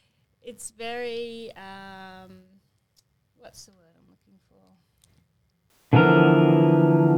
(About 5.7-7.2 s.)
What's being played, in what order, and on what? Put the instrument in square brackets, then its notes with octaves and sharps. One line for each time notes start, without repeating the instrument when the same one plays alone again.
[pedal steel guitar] D3 E3 F3 B3 A#4